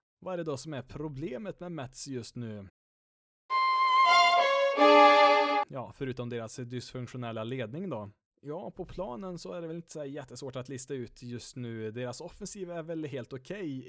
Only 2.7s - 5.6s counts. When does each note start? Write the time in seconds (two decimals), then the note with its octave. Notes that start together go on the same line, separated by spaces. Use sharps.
3.52 C6
4.08 F5
4.42 C#5
4.78 D4 G#4 D5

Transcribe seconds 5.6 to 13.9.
Ja, förutom deras dysfunktionella ledning då. Ja, på planen så är det väl inte så jättesvårt att lista ut just nu. Deras offensiv är väl helt okej, okay.